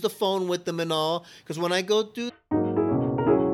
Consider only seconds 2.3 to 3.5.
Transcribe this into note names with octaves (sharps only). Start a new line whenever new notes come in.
G#2 F#3 A#3 D#4
E4 G#4
C#2 B2 A#3 C#4
A#4
C#2 C#3 F#3 C#4 E4 G#4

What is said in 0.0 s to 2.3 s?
the phone with them and all. Because when I go do